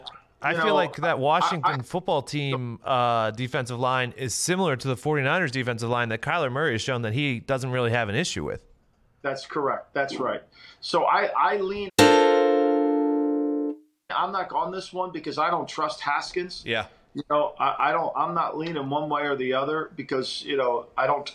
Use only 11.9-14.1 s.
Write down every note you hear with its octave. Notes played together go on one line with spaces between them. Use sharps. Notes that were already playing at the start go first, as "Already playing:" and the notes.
D4 F4 A4 A#4 C5 F5